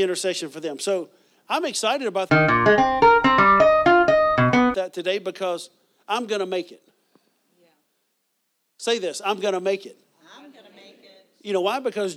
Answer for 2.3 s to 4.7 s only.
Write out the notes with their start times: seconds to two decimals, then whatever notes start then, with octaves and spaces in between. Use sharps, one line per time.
2.31 D#3
2.48 A#2
2.66 G#3
2.78 C4
3.02 A#4
3.24 C4
3.38 G3
3.60 D#5
3.86 F4
4.08 D#5
4.38 B2
4.53 B3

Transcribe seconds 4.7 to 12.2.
that today because I'm going to make it. Say this I'm going to make it. I'm going to make it. You know why? Because